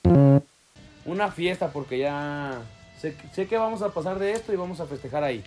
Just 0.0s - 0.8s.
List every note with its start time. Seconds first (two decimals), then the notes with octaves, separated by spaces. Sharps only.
0.05 F2
0.10 F3
0.15 C#3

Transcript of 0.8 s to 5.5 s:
una fiesta porque ya... Sé, que- sé que vamos a pasar de esto y vamos a festejar ahí.